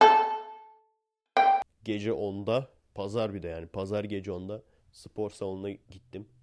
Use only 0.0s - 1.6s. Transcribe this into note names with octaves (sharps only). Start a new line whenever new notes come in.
A4
G5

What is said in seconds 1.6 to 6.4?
Gece 10'da pazar bir de yani pazar gece 10'da spor salonuna gittim.